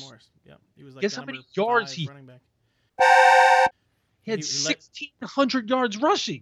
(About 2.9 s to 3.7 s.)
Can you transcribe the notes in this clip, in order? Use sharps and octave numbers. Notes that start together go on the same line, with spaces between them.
C5 F#5 G5 A5 A#5